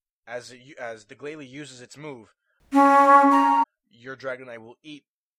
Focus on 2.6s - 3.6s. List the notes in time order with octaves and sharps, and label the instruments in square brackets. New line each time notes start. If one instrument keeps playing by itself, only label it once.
[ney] C#4
A#5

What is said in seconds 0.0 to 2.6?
As it, as the Glalie uses its move,